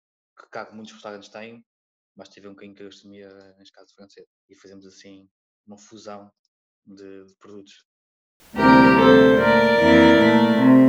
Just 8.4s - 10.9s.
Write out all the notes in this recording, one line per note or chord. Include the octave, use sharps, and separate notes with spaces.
D2 C3 E3 G3 A#3 G4 A#4
D2 C3 F3 A4 C5
A#2 A3 A#4 D5
F2 E3 A#3
A#2 A3
C3